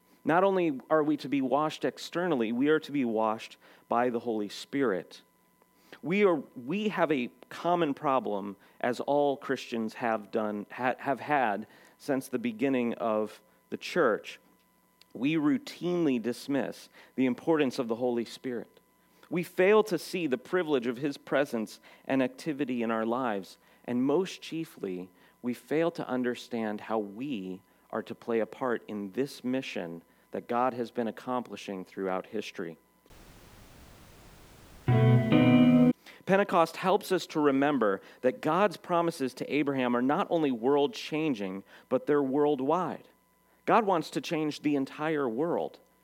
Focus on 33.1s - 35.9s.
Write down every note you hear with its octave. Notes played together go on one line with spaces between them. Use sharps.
B2 A3
D#3 B3 C4 D#4 B4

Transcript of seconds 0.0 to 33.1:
Not only are we to be washed externally, we are to be washed by the Holy Spirit. We, are, we have a common problem, as all Christians have, done, ha, have had since the beginning of the church. We routinely dismiss the importance of the Holy Spirit. We fail to see the privilege of His presence and activity in our lives and most chiefly, we fail to understand how we are to play a part in this mission that God has been accomplishing throughout history.